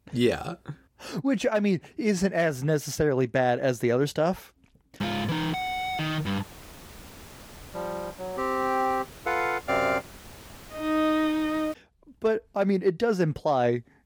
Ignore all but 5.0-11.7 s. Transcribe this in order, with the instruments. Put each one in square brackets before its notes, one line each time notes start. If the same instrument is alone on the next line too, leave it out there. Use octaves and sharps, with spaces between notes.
[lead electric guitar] G#2 F4
E3 D#4
F#5
D#3
G2
[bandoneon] F3 G3
F#3
C4 G4
F4 A4 B4 F5 F#5
F#2 C3 C4 D5 F5 F6
[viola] D#4 D#5